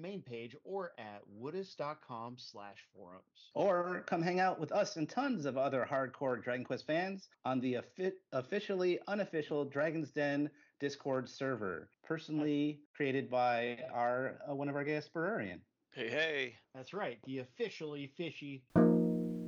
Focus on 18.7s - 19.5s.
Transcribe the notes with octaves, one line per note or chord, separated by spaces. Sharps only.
F3 A#3 D#4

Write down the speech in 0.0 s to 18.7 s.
main page or at woodus.com slash forums. Or come hang out with us and tons of other hardcore Dragon Quest fans on the offi- officially unofficial Dragon's Den Discord server, personally created by our uh, one of our guests, Berurian. Hey, hey. That's right, the officially fishy